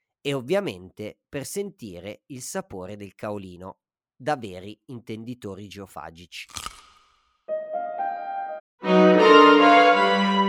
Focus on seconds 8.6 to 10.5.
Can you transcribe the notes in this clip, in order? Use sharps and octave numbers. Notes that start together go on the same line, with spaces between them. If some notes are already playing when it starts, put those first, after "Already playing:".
F#3 D#4 B4
D4 A4 A#4 D#5 A#5 C6
B4 C#5 F5
G3 B5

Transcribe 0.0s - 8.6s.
e ovviamente per sentire il sapore del caolino da veri intenditori geofagici.